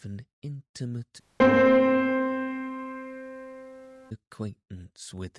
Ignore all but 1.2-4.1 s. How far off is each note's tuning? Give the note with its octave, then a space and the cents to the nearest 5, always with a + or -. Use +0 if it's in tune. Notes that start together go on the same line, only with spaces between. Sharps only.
C4 +0 C5 +0